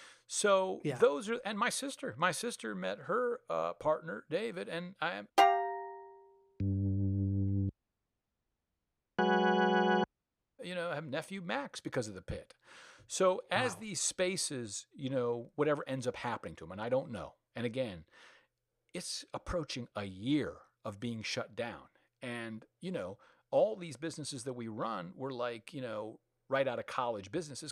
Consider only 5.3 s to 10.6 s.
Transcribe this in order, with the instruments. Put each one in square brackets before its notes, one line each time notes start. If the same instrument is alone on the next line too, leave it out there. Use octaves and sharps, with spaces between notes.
[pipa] G4 F5 A#5
[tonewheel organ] G2
F#3 G#3 F#4 B4 G#5 F#6